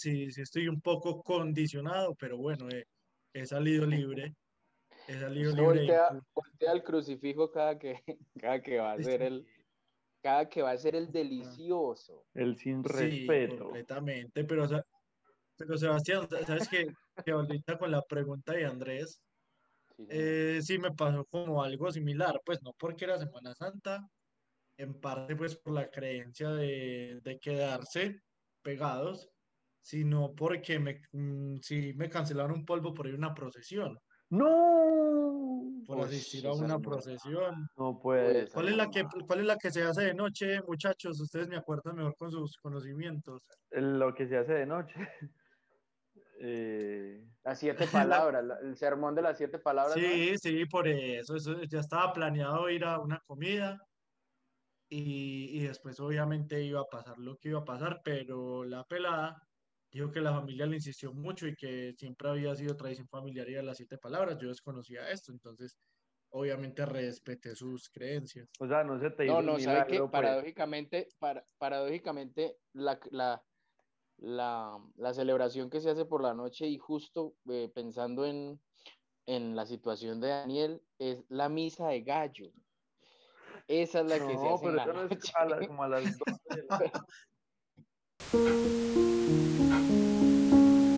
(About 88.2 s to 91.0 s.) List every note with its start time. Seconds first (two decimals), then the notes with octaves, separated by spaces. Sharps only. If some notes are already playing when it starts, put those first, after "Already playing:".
88.33 A#3
88.65 A#3
88.96 F4
89.27 D#3
89.59 C#4
89.89 G#3
90.21 C#4
90.52 C#4